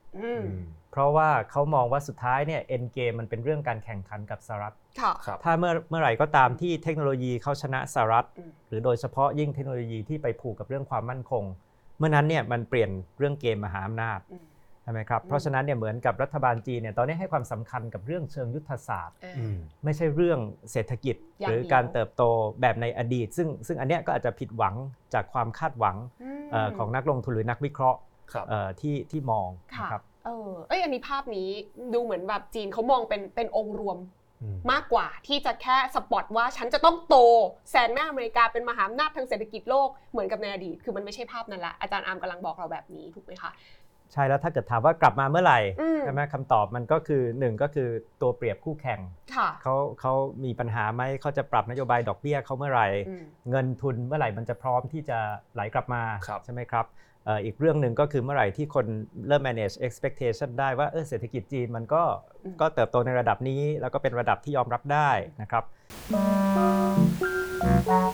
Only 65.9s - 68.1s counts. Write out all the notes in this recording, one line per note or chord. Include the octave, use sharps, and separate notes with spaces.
G3 A3 D#5
F#4 F5 D#6
D3 F3 A3
F#4 F6 G6
C#2 C3 F#3 F5
F#3 A4 F#5 A#5